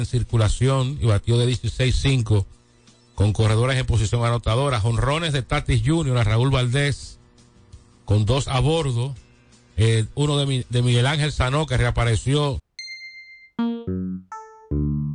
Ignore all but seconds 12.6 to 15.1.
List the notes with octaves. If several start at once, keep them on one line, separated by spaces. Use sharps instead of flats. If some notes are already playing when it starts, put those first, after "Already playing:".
C7
A#3
F#2
A4
D2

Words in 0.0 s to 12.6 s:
circulación y batió de 16-5 con corredores en posición anotadora. Honrones de Tatis Jr. a Raúl Valdés con dos a bordo. Eh, uno de, de Miguel Ángel Sanó que reapareció